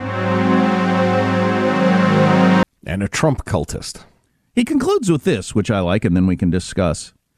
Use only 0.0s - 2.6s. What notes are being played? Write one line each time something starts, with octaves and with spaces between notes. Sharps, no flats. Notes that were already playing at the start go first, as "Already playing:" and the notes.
Already playing: G#2 F#3 C4
C4
G#2 D#3 F#3 C4
D#4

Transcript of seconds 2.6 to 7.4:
and a Trump cultist. He concludes with this, which I like, and then we can discuss.